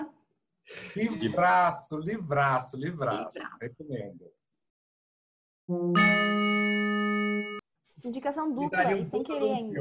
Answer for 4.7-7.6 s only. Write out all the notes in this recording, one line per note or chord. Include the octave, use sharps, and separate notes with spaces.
F3
G#3 D#6 A6 C#7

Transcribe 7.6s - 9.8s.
Indicação dupla, um sem querer ainda.